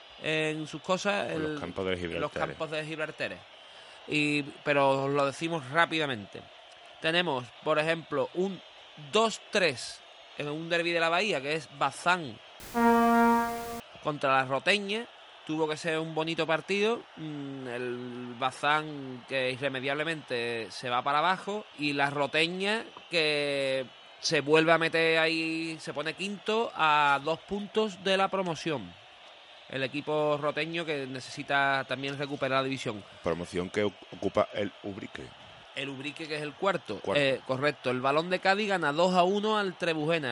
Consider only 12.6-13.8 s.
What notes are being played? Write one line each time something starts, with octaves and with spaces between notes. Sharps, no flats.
A#3